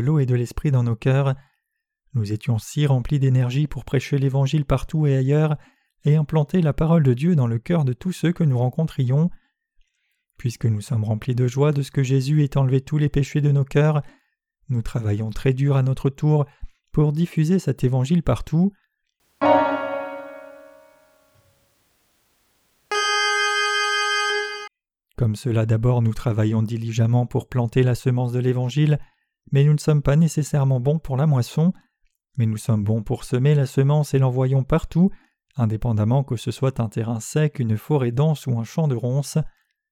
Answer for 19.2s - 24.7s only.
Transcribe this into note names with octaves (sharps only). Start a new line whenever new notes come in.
C#4 D4 C#5 D#5 F#5 A#5
G#4 G6